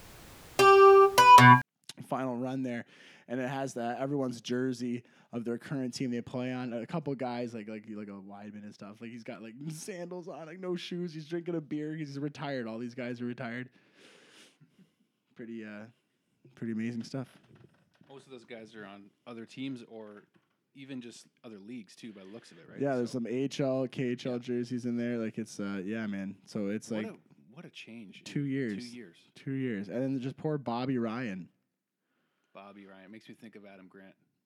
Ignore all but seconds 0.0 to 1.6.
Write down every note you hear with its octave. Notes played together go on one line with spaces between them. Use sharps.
G4
B4
B2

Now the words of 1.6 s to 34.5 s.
final run there, and it has the everyone's jersey of their current team they play on. A couple guys like like like a Wideman and stuff. Like he's got like sandals on, like no shoes. He's drinking a beer. He's retired. All these guys are retired. Pretty uh, pretty amazing stuff. Most of those guys are on other teams or even just other leagues too, by the looks of it, right? Yeah, there's So, some AHL, KHL jerseys in there. Like it's uh, yeah, man. So it's what like a what a change. two years. Two years. Two years, and then just poor Bobby Ryan. Bobby Ryan makes me think of Adam Grant.